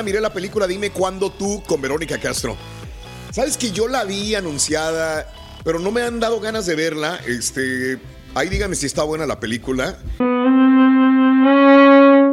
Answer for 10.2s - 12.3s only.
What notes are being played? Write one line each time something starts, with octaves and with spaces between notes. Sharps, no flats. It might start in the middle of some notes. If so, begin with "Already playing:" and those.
Already playing: B3
C4
C#4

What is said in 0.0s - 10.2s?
miré la película Dime cuándo tú con Verónica Castro. Sabes que yo la vi anunciada, pero no me han dado ganas de verla. Este, ahí díganme si está buena la película.